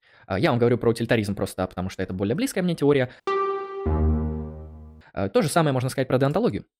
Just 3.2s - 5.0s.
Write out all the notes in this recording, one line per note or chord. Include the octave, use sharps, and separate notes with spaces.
G4
D#2